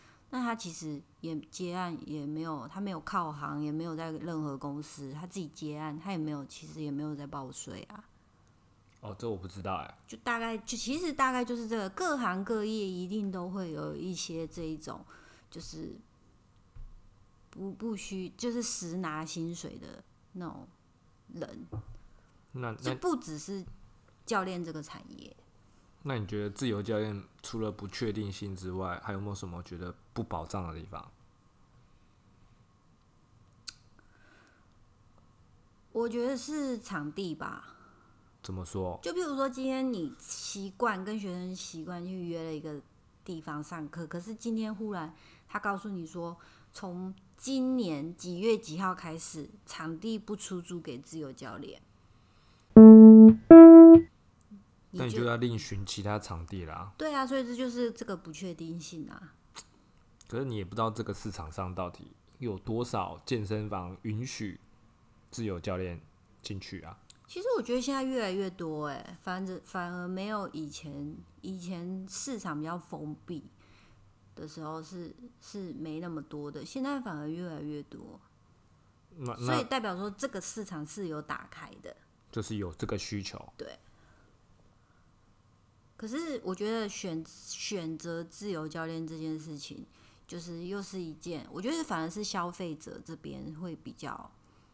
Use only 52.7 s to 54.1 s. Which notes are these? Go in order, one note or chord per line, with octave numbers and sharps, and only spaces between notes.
A3
E4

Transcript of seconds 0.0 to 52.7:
那他其实也接案也没有，他没有靠行，也没有在任何公司，他自己接案，他也没有，其实也没有在报税啊。哦，这我不知道哎、就大概就其实大概就是这个，各行各业一定都会有一些这一种，就是不不需就是实拿薪水的那种人，那那就不只是教练这个产业。那你觉得自由教练除了不确定性之外，还有没有什么觉得不保障的地方？我觉得是场地吧，怎么说？就比如说今天你习惯跟学生习惯去约了一个地方上课，可是今天忽然他告诉你说，从今年几月几号开始，场地不出租给自由教练。